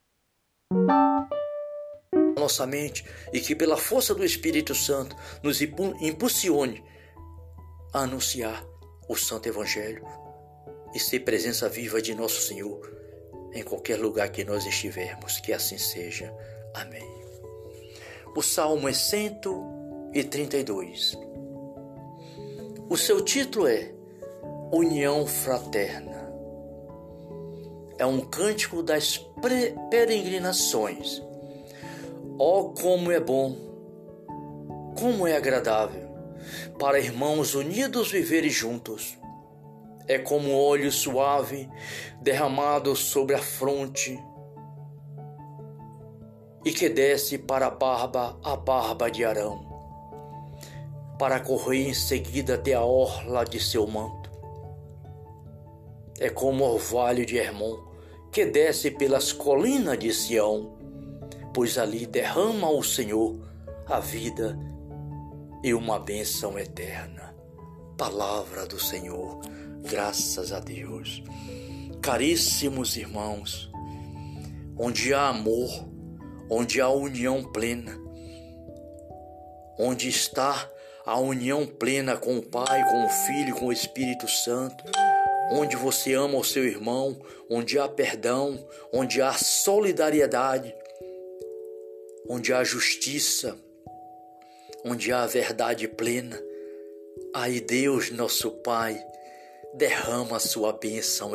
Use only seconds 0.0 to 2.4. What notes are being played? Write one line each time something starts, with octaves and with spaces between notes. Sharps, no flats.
F#3 A#4
C#4 D5 G5 A5 D6 E6
D5
D#4 F#4